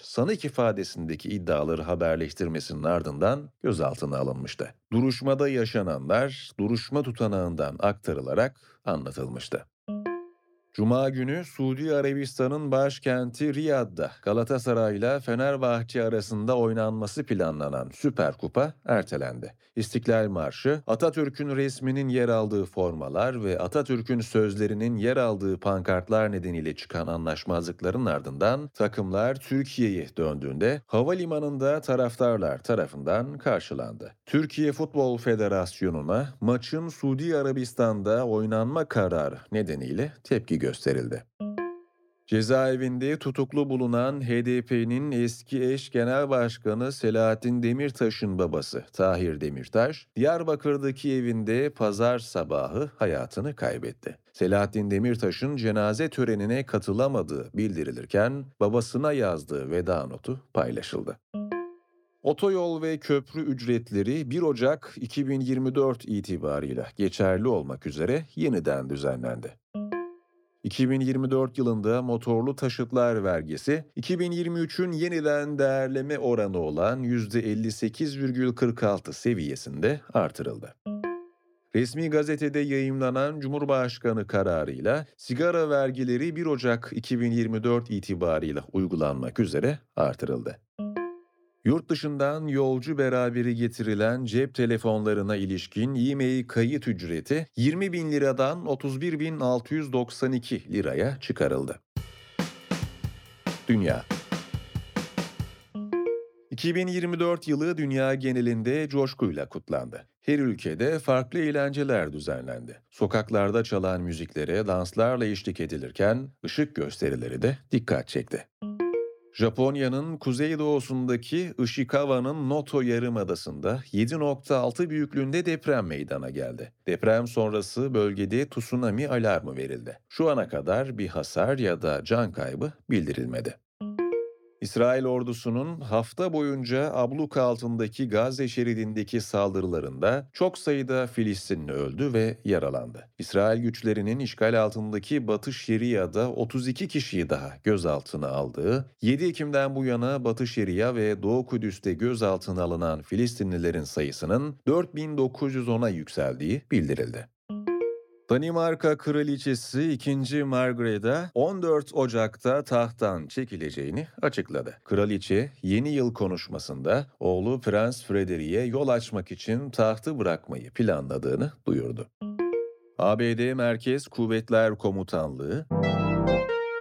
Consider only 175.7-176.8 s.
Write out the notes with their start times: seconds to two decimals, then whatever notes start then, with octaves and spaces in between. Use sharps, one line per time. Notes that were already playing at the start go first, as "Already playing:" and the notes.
Already playing: G1 G2 E3 G3 A#3
175.83 E5
176.27 C5
176.49 A#4